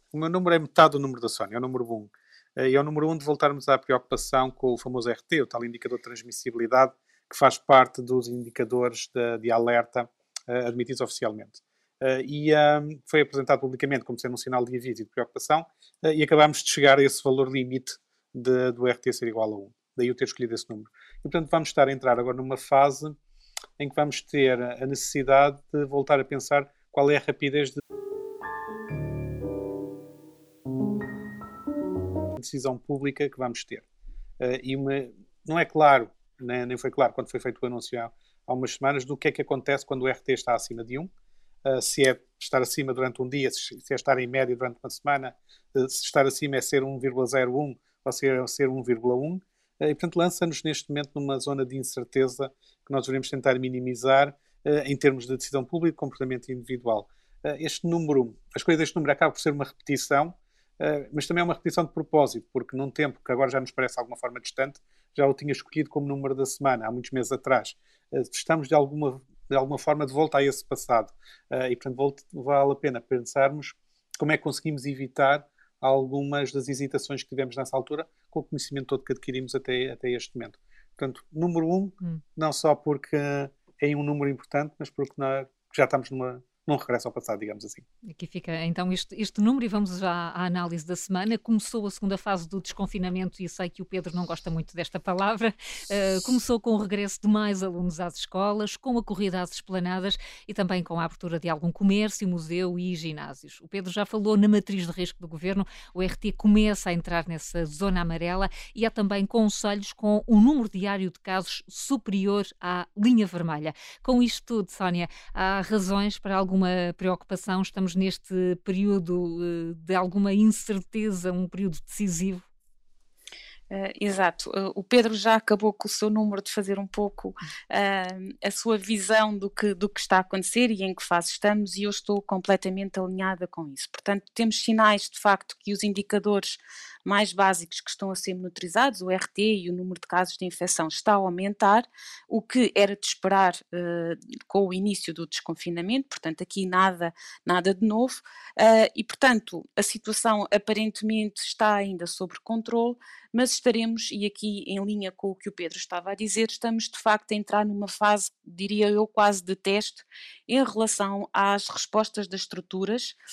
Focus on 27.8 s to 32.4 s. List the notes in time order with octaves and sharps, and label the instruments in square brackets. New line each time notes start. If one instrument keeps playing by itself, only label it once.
[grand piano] G4 G#4
A4
A5 C6 D6 G#6 A6
A3 G#4
D1 D3 D#5 D7
D4 D#4 F#4 G4 A#4 B4
[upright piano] C3
G#3
A#6
E6
D4
F#3
F#2
D#4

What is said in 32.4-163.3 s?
decisão pública que vamos ter. Uh, e uma, não é claro, nem, nem, foi claro quando foi feito o anúncio há, há umas semanas, do que é que acontece quando o RT está acima de 1 Uh, se é estar acima durante um dia, se, é estar em média durante uma semana, uh, se estar acima é ser 1,01 ou se é ser 1,1. Uh, e, portanto, lança-nos neste momento numa zona de incerteza que nós devemos tentar minimizar em termos de decisão pública e comportamento individual. este número, a escolha deste número acaba por ser uma repetição, mas também é uma repetição de propósito, porque num tempo que agora já nos parece de alguma forma distante, já o tinha escolhido como número da semana, há muitos meses atrás. estamos de alguma de alguma forma de volta a esse passado. Uh, e, portanto, vale a pena pensarmos como é que conseguimos evitar algumas das hesitações que tivemos nessa altura com o conhecimento todo que adquirimos até, até este momento. Portanto, número um, hum. não só porque é um número importante, mas porque já estamos numa, num regresso ao passado, digamos assim. Aqui fica então este, este número e vamos já à análise da semana. Começou a segunda fase do desconfinamento e sei que o Pedro não gosta muito desta palavra. Uh, começou com o regresso de mais alunos às escolas, com a corrida às esplanadas e também com a abertura de algum comércio, museu e ginásios. O Pedro já falou na matriz de risco do governo, o RT começa a entrar nessa zona amarela e há também conselhos com um número diário de casos superior à linha vermelha. Com isto tudo, Sónia, há razões para algum alguma preocupação? Estamos neste período eh, de alguma incerteza, um período decisivo? Uh, exato, uh, o Pedro já acabou com o seu número de fazer um pouco uh, a sua visão do que, do que está a acontecer e em que fase estamos, e eu estou completamente alinhada com isso. Portanto, temos sinais de facto que os indicadores mais básicos que estão a ser monitorizados, o RT e o número de casos de infecção está a aumentar, o que era de esperar com o início do desconfinamento, portanto, aqui nada, nada de novo, e portanto, a situação aparentemente está ainda sob controle, mas estaremos, e aqui em linha com o que o Pedro estava a dizer, estamos de facto a entrar numa fase, diria eu, quase de teste em relação às respostas das estruturas